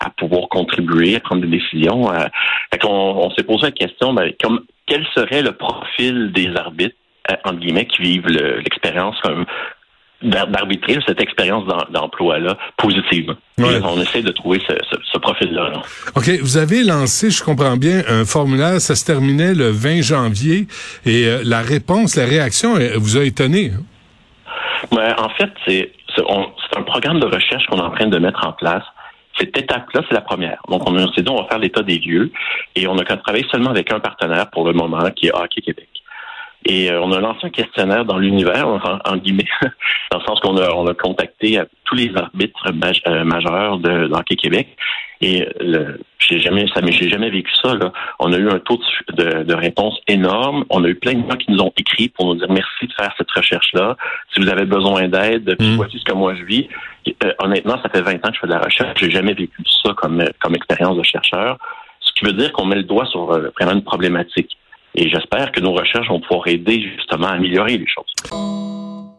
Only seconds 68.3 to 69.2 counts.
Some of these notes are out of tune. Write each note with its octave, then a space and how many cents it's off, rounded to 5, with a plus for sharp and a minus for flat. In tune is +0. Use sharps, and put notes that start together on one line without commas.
E3 +0 G#3 -45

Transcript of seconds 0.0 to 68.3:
pouvoir contribuer, à prendre des décisions. À... Fait on, on s'est posé la question, ben, comme, quel serait le profil des arbitres, euh, entre guillemets, qui vivent l'expérience comme d'arbitrer cette expérience d'emploi-là positivement. On essaie de trouver ce, profil-là. OK. Vous avez lancé, je comprends bien, un formulaire. Ça se terminait le 20 janvier. Et euh, la réponse, la réaction vous a étonné. Hein? en fait, c'est c'est un programme de recherche qu'on est en train de mettre en place. Cette étape-là, c'est la première. Donc, on s'est dit, on va faire l'état des lieux et on a travaillé seulement avec un partenaire pour le moment, qui est Hockey Québec. Et euh, on a lancé un questionnaire dans l'univers, en, guillemets, dans le sens qu'on a, on a contacté tous les arbitres euh, majeurs de, Hockey Québec. Et le, j'ai jamais, ça, mais j'ai jamais vécu ça. Là. On a eu un taux de, de, réponse énorme. On a eu plein de gens qui nous ont écrit pour nous dire merci de faire cette recherche-là. Si vous avez besoin d'aide, mmh. voici ce que moi je vis. Euh, honnêtement, ça fait 20 ans que je fais de la recherche. J'ai jamais vécu ça comme comme expérience de chercheur. Ce qui veut dire qu'on met le doigt sur vraiment une problématique. Et j'espère que nos recherches vont pouvoir aider justement à améliorer les choses.